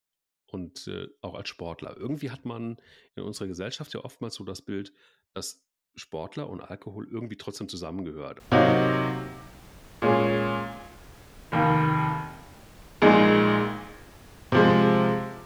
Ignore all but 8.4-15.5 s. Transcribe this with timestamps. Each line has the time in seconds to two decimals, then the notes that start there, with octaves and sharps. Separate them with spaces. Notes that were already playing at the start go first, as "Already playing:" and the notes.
8.52 C3 F#3 A#3 D#4 F#4
10.02 A#2 G#3 C#4 G#4
11.52 F1 D#2 D#3 A#3
13.02 A#1 A#2 G#3 D#4 G#4
14.52 C3 F3 G#3